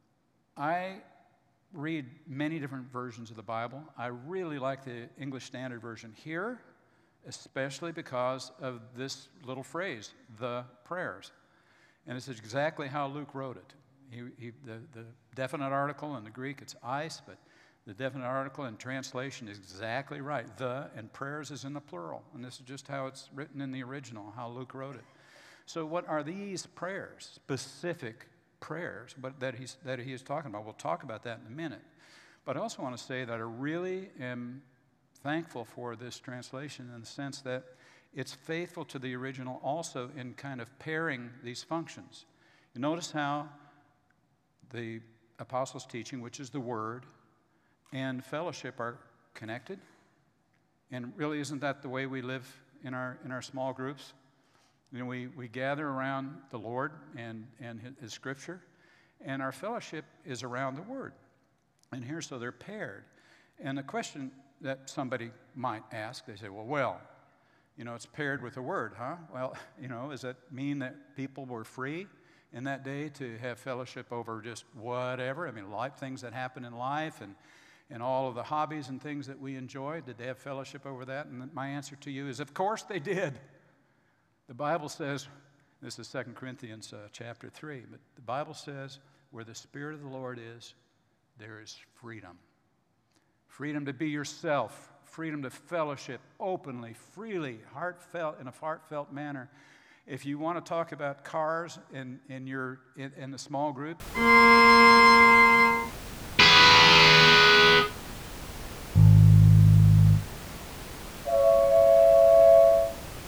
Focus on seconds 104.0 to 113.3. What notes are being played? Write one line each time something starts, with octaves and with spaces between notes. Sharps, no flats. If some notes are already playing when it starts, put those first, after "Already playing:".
A#3 C6
G#4 B4
G#1
C#5 E5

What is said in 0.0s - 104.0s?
I read many different versions of the Bible. I really like the English Standard Version here, especially because of this little phrase, the prayers. And it's exactly how Luke wrote it. He, he, the, the definite article in the Greek, it's ice, but The definite article in translation is exactly right. The and prayers is in the plural. And this is just how it's written in the original, how Luke wrote it. So, what are these prayers, specific prayers but that, he's, that he is talking about? We'll talk about that in a minute. But I also want to say that I really am thankful for this translation in the sense that it's faithful to the original also in kind of pairing these functions. You notice how the apostles' teaching, which is the word, and fellowship are connected? And really, isn't that the way we live in our, in our small groups? You know, we, we gather around the Lord and, and his, his scripture, and our fellowship is around the word. And here, so they're paired. And the question that somebody might ask, they say, well, well, you know, it's paired with a word, huh? Well, you know, does that mean that people were free in that day to have fellowship over just whatever? I mean, life, things that happen in life and, and all of the hobbies and things that we enjoy, did they have fellowship over that? And my answer to you is, of course they did. The Bible says, this is 2 Corinthians uh, chapter 3, but the Bible says, where the Spirit of the Lord is, there is freedom. Freedom to be yourself, freedom to fellowship openly, freely, heartfelt, in a heartfelt manner. If you want to talk about cars in, in, your, in, in the small group,